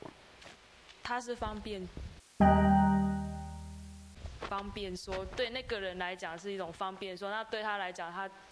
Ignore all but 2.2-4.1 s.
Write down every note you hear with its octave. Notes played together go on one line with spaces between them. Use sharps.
D#2 G3 D#5 G5 A#5 F#6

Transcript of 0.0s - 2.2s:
他是方便